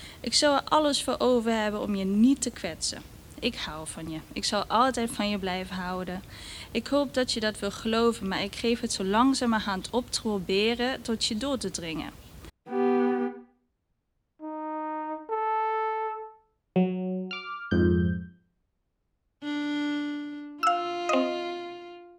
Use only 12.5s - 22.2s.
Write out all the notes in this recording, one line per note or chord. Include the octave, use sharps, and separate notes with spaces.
B3 G4
D#4
A4
F#3
D6 F6
F2 G#2 G6
D4
F4 F5 E6
C4 D#5